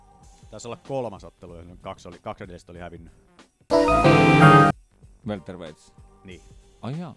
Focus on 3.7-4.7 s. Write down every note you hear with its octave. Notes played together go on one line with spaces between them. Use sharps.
D4 E4 B4 A#5
A1 E5 F5 D#6
G#2 D3 E3 C4 G4
D#3 G3 D#4 G#4 C#5 F5 G5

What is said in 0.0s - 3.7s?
Taisi olla kolmas ottelu, ja kaksi, oli, kaksi edellistä oli hävinnyt.